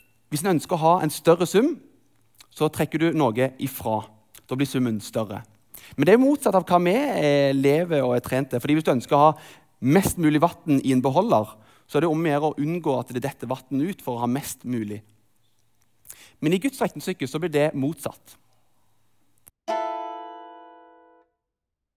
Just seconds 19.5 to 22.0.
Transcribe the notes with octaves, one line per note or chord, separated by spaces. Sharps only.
E4 F4 A4 B4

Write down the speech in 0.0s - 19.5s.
hvis en ønsker å ha en større sum, så trekker du noe ifra. Da blir summen større. Men det er motsatt av hva vi lever og er trent til. Fordi Hvis du ønsker å ha mest mulig vann i en beholder, så er det om å gjøre å unngå at det detter vann ut for å ha mest mulig. Men i Guds regnestykke så blir det motsatt.